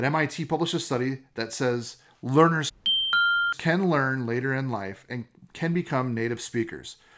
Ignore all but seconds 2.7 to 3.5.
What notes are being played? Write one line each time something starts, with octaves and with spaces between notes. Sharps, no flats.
G7
F6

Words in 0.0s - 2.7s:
MIT published a study that says learners